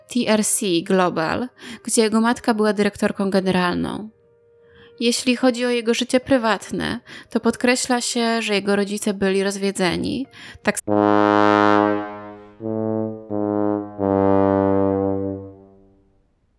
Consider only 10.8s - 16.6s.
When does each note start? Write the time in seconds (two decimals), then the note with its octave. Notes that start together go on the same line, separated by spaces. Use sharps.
10.89 G#2
12.61 A2
13.30 G#2
14.00 G2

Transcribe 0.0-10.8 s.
TRC Global, gdzie jego matka była dyrektorką generalną. Jeśli chodzi o jego życie prywatne, to podkreśla się, że jego rodzice byli rozwiedzeni, tak